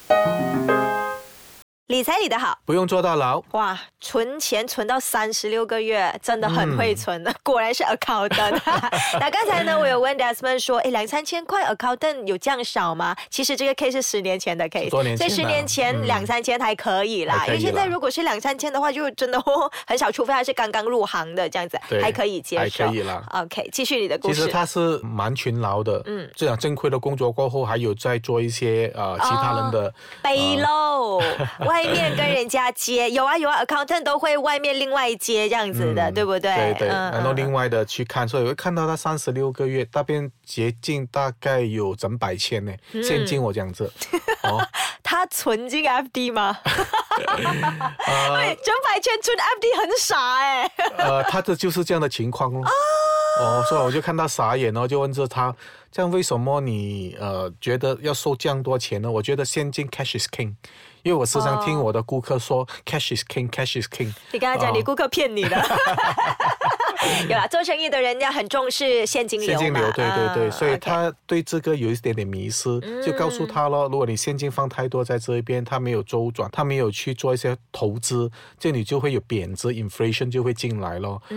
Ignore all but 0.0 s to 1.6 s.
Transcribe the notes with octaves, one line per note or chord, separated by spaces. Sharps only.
G#3 D#5 F#5
F3
C3
C3
G#3 G#4 C5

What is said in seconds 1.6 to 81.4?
理财理得好，不用坐大牢哇！存钱存到三十六个月，真的很会存的，果然是 accountant。那刚才呢，我有问 Desmond 说，哎，两三千块 accountant 有这样少吗？其实这个 case 是十年前的 case，所以十年前两三千还可以啦。因为现在如果是两三千的话，就真的很少，除非他是刚刚入行的这样子，还可以接受。可以了。OK，继续你的故事。其实他是蛮勤劳的，嗯，这样正规的工作过后，还有在做一些呃其他人的背篓。外面跟人家接有啊有啊，accountant 都会外面另外接这样子的，对不对？对对，然后另外的去看，所以会看到他三十六个月那边结净大概有整百千呢，现金我这样子。哦，他存进 FD 吗？对，整百千存 FD 很傻哎。呃，他的就是这样的情况哦。哦，所以我就看他傻眼，然后就问着他，这样为什么你呃觉得要收这样多钱呢？我觉得现金 cash is king，因为我时常听我的顾客说 cash is king，cash is king。你跟他讲，你顾客骗你的。有啦，做生意的人家很重视现金流现金流，对对对，所以他对这个有一点点迷失，就告诉他咯，如果你现金放太多在这一边，他没有周转，他没有去做一些投资，这里就会有贬值，inflation 就会进来咯。